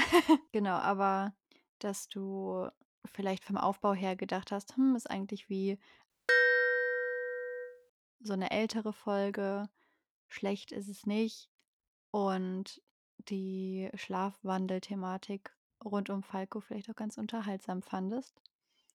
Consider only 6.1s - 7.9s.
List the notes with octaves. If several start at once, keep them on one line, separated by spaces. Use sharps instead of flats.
B4 G6 A#6